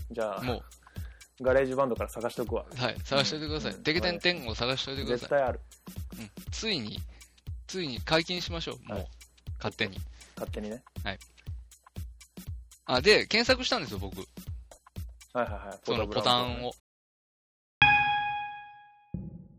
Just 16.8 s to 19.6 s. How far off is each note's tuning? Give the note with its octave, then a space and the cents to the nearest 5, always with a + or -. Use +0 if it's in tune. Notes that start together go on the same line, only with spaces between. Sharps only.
G#5 -10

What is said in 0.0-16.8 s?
じゃあう。、も GarageBand から探しとくわ。う、はい、探しておいてください。うんてけてんてんを探しておいてください。絶対ある。うん。ついに、ついに解禁しましょう。もう、はい勝手に。勝手にね。あ、で、検索したんですよ、僕。はいはいはい。そのボタンを。